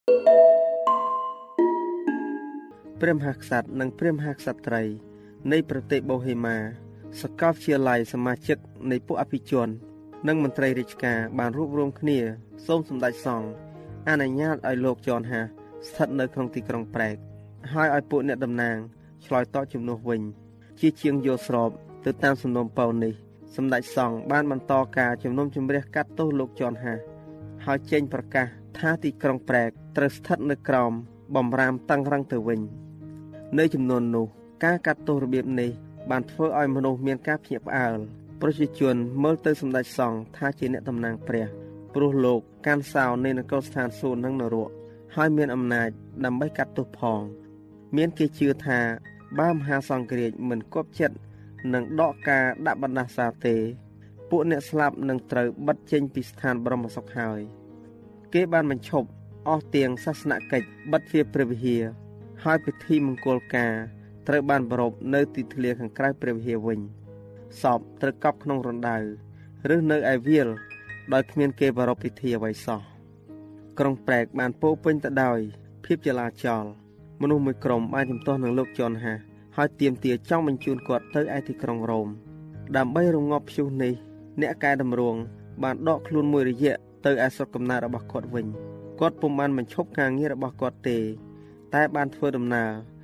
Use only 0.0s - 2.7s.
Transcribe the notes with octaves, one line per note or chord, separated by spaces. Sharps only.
B4
E5
C6
F4
D4